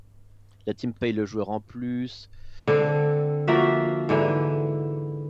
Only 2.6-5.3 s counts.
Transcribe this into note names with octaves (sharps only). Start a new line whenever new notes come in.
D3 C4 A4
F3 A#3 F#4 E5
G#2 D3 E3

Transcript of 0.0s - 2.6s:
la team paye le joueur en plus?